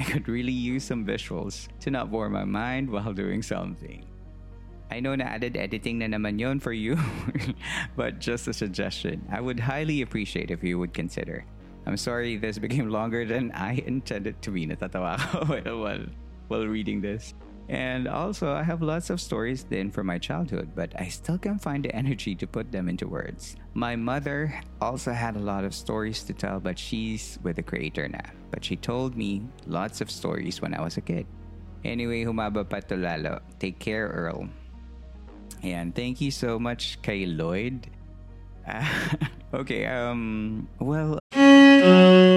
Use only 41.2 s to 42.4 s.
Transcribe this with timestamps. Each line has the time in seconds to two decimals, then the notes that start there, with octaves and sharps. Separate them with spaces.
41.34 C#4
41.83 F#3